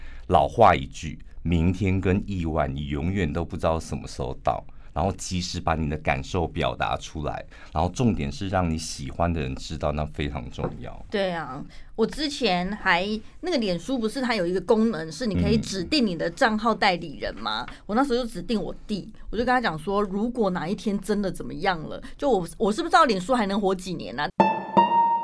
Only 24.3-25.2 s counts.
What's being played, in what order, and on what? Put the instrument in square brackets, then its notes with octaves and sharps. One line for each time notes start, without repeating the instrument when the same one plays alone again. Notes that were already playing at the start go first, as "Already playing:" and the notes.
[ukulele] A5
A#5